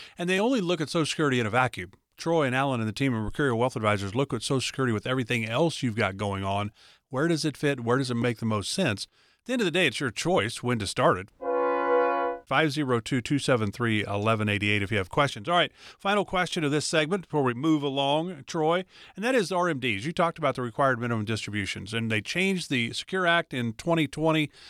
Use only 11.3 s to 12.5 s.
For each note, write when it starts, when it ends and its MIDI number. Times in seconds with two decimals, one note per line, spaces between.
11.43 12.35 61
11.43 12.35 65
11.43 12.35 71